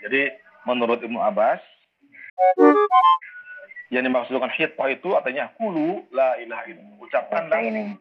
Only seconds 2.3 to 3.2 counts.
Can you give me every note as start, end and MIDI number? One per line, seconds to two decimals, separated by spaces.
2.39 2.51 73
2.39 2.51 78
2.59 2.70 62
2.59 2.70 66
2.59 2.70 70
2.73 2.85 68
2.73 2.85 86
2.91 3.02 78
2.91 3.02 84
3.02 3.13 81
3.02 3.13 84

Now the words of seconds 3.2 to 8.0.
yang dimaksudkan hitbah itu artinya kulu la ilaha illallah. Ucapkanlah